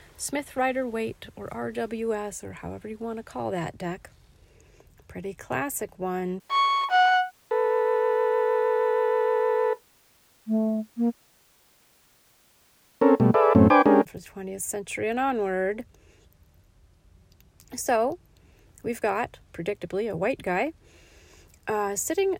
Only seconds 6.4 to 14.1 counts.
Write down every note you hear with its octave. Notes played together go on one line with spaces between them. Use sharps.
C#6
F#5
A4 B4
A3
A#3
C4 C#4 A4 A#4
B2 G3 A3
G#4 A4 B4 D5 E5
F#2 A2 A3 C4 C#4
D4 B4 C5 G5 G#5 D6
G#3 C#4 D4 G4 G#4 A#4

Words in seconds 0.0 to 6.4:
Smith Rider Waite or RWS or however you want to call that deck. Pretty classic one